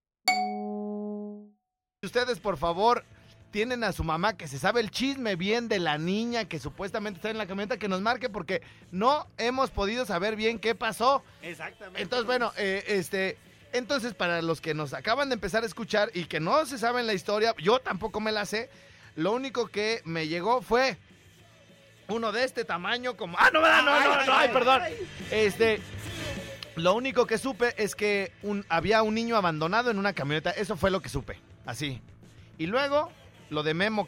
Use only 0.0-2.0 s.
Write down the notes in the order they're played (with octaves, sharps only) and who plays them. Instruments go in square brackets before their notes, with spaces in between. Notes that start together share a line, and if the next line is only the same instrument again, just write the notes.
[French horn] G#3 [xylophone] F#5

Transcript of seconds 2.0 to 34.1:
ustedes, por favor, tienen a su mamá que se sabe el chisme bien de la niña que supuestamente está en la camioneta, que nos marque porque no hemos podido saber bien qué pasó. Exactamente. Entonces, bueno, eh, este... Entonces, para los que nos acaban de empezar a escuchar y que no se saben la historia, yo tampoco me la sé, lo único que me llegó fue uno de este tamaño como... Ah, no, no, no, no, no, ay, perdón. Este... Lo único que supe es que un, había un niño abandonado en una camioneta. Eso fue lo que supe. Así. Y luego, lo de Memo,